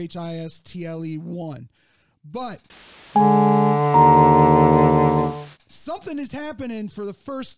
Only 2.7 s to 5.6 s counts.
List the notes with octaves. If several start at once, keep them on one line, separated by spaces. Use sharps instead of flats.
D3 G#3 G#5
D#2 A#5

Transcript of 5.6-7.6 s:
something is happening for the first